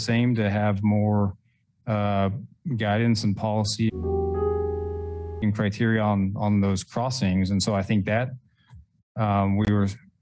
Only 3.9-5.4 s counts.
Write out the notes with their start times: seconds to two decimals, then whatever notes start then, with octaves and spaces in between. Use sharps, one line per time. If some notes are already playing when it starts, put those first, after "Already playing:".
Already playing: E2 C#3 F#3 A#3 F#4
4.03 G4
4.34 G#4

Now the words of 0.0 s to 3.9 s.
same to have more uh, guidance and policy